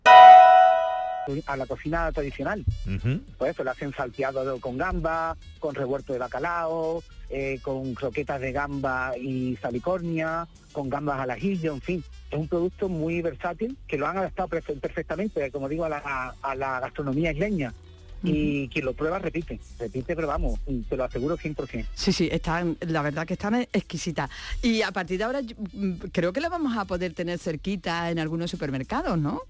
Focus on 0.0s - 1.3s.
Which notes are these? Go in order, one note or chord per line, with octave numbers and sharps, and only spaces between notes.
D#5 E5 F#5 B5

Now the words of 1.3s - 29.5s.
a la cocina tradicional. Ujú. Por eso le hacen salteado con gamba, con revuelto de bacalao, eh, con croquetas de gamba y salicornia, con gambas al ajillo, en fin. Es un producto muy versátil que lo han adaptado perfe- perfectamente, como digo, a la, a la gastronomía isleña. Y quien lo prueba repite, repite, pero vamos, te lo aseguro 100%. Sí, sí, están, la verdad que están exquisitas. Y a partir de ahora yo, mm, creo que la vamos a poder tener cerquita en algunos supermercados, ¿no?